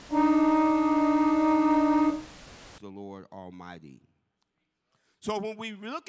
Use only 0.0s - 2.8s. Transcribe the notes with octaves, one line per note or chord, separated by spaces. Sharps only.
D4 D#4